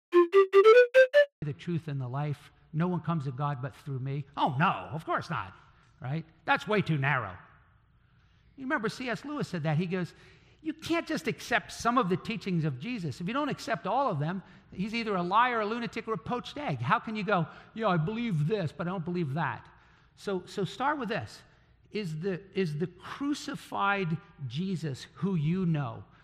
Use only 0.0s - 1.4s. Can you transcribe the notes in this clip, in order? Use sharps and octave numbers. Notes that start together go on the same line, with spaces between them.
F4
G4
G4
A4
B4
C5
D5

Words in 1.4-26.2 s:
the truth, and the life. No one comes to God but through me. Oh, no, of course not, right? That's way too narrow. You remember C.S. Lewis said that. He goes, You can't just accept some of the teachings of Jesus. If you don't accept all of them, he's either a liar, a lunatic, or a poached egg. How can you go, Yeah, I believe this, but I don't believe that? So, so start with this. Is the, is the crucified Jesus who you know?